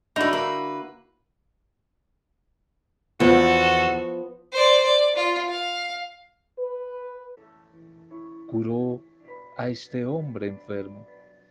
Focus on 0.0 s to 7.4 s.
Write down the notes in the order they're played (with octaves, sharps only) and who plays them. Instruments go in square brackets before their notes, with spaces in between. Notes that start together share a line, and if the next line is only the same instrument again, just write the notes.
[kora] D3 E4 F#4 [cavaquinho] D#4 B4
[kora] A#3 [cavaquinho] B4
[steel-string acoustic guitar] E2 [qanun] F3 B3 [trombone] F#4 [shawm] A4
[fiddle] C5 D5
D5
F4
F5
[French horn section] B4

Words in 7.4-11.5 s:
curó a este hombre enfermo.